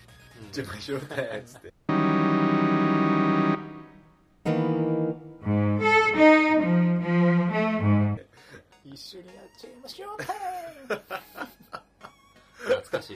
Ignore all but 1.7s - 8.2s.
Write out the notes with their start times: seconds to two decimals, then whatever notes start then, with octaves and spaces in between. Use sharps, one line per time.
1.89 D#3 E3 F#3 G3 C#4 D#4
4.45 D#3 E3 A#3 B3 D#4
5.45 G#2
5.82 A4
6.15 D#4
6.62 F3
7.00 F3
7.53 A3
7.83 G#2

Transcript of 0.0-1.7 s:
うん。自分しろたやつって。